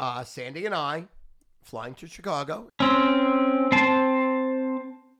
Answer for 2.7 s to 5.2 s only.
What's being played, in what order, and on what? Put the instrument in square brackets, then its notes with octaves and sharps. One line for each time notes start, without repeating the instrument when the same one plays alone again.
[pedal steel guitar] C4 C#4
C4 A5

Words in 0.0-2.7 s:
Uh, Sandy and I flying to Chicago.